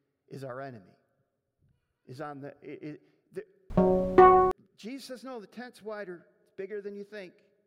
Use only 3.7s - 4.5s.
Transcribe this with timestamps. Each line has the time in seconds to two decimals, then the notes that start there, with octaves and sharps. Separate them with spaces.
3.77 F#3
4.18 F#4